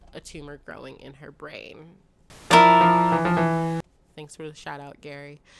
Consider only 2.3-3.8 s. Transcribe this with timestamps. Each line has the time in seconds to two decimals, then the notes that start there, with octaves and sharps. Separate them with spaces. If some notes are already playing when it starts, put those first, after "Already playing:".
2.50 F3 E4 A#4 D5
2.81 F3
3.12 E3
3.25 F3
3.37 E3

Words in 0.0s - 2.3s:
a tumor growing in her brain.